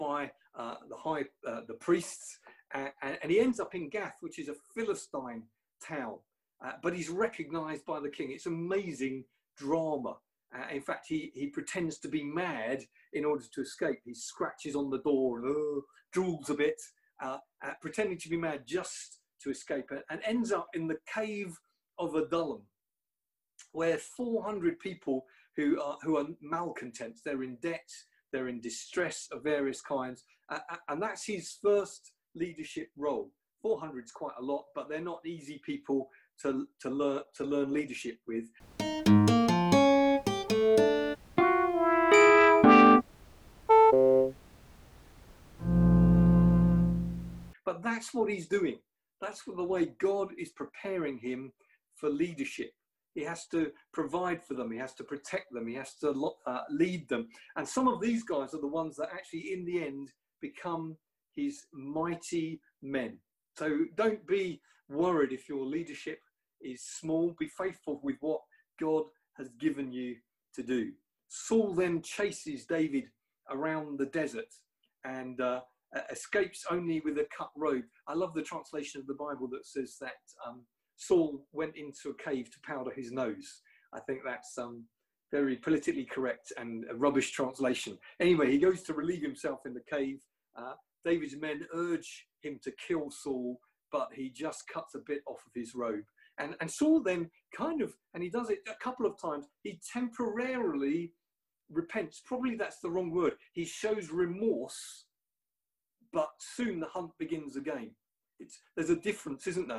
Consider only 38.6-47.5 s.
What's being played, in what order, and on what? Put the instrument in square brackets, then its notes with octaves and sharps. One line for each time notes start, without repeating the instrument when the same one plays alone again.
[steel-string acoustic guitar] D#4
G#2
A#3
F3
C#4
G4
A3
D4
[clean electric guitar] F4 [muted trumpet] F#4
[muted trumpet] E4
[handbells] G#4 D7
[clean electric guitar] A3 D4 [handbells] B3 [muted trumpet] G4
[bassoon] A4
C3
[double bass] B1 F3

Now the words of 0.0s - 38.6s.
by uh, the high uh, the priests, and, and, he ends up in Gath, which is a Philistine town. Uh, but he's recognised by the king. It's amazing drama. Uh, in fact, he, he pretends to be mad in order to escape. He scratches on the door and uh, drools a bit, uh, pretending to be mad just to escape, and ends up in the cave of Adullam, where 400 people who are, who are malcontents, they're in debt, they're in distress of various kinds. And that's his first leadership role. 400 is quite a lot, but they're not easy people to, to, learn, to learn leadership with.